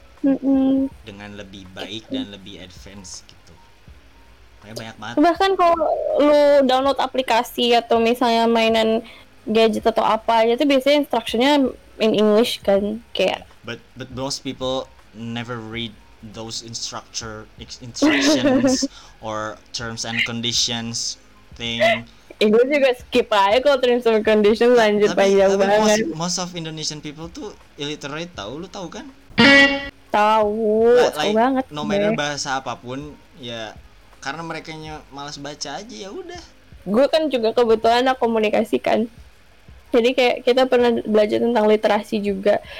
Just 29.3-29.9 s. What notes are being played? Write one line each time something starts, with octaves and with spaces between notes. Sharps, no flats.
A#3
C#4